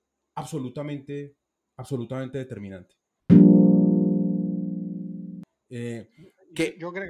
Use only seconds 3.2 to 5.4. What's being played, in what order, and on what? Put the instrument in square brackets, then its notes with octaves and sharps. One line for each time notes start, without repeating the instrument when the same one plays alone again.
[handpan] F3 G3 A#3 D4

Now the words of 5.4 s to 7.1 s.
Eh, que, yo,